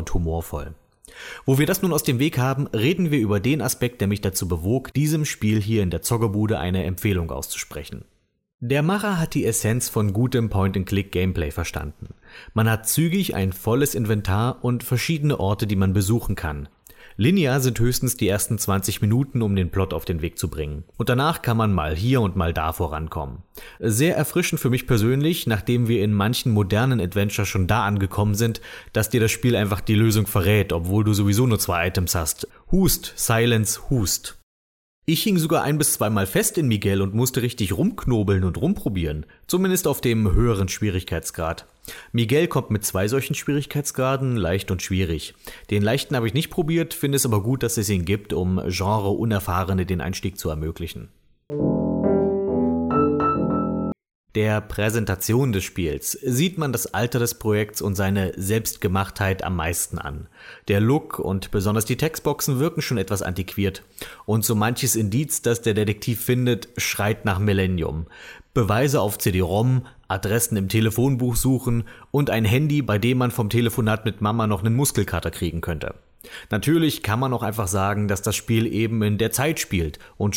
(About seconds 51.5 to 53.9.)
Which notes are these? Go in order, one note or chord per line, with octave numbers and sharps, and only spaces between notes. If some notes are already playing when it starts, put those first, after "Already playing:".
Already playing: D3
E1
G3
E2
D3 E6
E6
E1
E6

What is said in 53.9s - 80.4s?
der Präsentation des Spiels sieht man das Alter des Projekts und seine Selbstgemachtheit am meisten an. Der Look und besonders die Textboxen wirken schon etwas antiquiert. Und so manches Indiz, das der Detektiv findet, schreit nach Millennium. Beweise auf CD-ROM, Adressen im Telefonbuch suchen und ein Handy, bei dem man vom Telefonat mit Mama noch einen Muskelkater kriegen könnte. Natürlich kann man auch einfach sagen, dass das Spiel eben in der Zeit spielt und